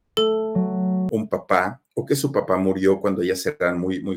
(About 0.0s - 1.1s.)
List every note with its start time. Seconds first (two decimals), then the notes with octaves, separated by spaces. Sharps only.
0.17 A3 A4
0.55 F#3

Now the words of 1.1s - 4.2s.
un papá o que su papá murió cuando ellas eran muy, muy